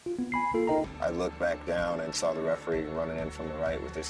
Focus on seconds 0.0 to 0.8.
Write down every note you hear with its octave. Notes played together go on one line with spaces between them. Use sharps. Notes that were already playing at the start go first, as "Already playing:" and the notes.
F4
B3
G#5 B5 C7
A#3 F4 A4
D#4 A#4 D#5 G5 A#5